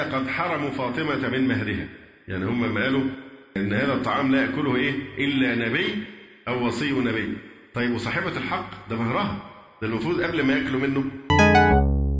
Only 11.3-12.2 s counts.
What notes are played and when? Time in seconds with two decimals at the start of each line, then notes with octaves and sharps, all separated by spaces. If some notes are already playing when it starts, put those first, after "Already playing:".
Already playing: F2 D3 A5 B5
11.39 G#3 G#5
11.55 F#5
11.71 C#2